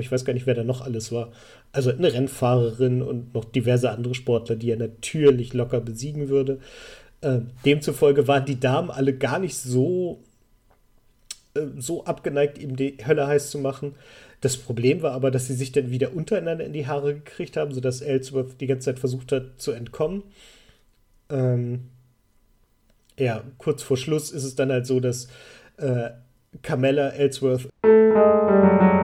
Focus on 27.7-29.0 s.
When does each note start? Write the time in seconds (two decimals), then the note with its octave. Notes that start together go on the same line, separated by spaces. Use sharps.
27.84 A3
28.11 A3
28.15 G#3
28.48 G3
28.63 F#3
28.80 F#3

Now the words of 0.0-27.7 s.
ich weiß gar nicht, wer da noch alles war. Also eine Rennfahrerin und noch diverse andere Sportler, die er natürlich locker besiegen würde. Äh, demzufolge waren die Damen alle gar nicht so, äh, so abgeneigt, ihm die Hölle heiß zu machen. Das Problem war aber, dass sie sich dann wieder untereinander in die Haare gekriegt haben, sodass Ellsworth die ganze Zeit versucht hat zu entkommen. Ähm, ja, kurz vor Schluss ist es dann halt so, dass äh, Carmella Ellsworth